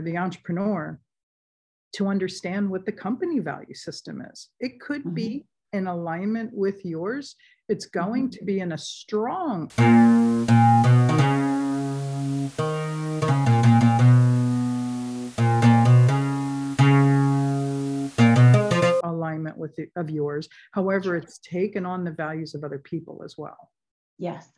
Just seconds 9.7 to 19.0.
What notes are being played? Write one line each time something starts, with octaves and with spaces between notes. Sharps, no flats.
A#2
A#2
B2
D#3
C#3
D#3
D#3
C#3
A#2
A#2
A#2
B2
A#2
A#2
B2
C#3
C#3
A#2
B2
G#3
F3
F3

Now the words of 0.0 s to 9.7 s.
the entrepreneur, to understand what the company value system is. It could mm-hmm. be in alignment with yours. It's going mm-hmm. to be in a strong